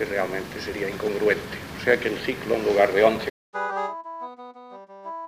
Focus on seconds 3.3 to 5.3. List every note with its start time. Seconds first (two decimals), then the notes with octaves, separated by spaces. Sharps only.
3.54 G3 G#4 B4
3.69 G3 G4
3.76 G#4
3.88 E4
4.05 E4
4.21 B3
4.38 B3
4.55 B3
4.71 G3
4.88 G3
5.04 E4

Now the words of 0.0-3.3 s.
realmente sería incongruente. O sea que el ciclo en lugar de 11